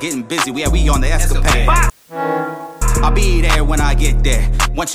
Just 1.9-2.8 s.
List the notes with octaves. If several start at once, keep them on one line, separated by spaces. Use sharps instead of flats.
D#3 E3 C#4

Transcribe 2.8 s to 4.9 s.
I'll be there when I get there. Once